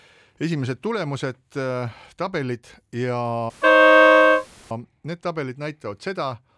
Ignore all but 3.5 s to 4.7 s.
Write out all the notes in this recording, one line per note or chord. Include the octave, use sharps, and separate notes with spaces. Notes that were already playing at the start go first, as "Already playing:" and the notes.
D#4 C5 C#5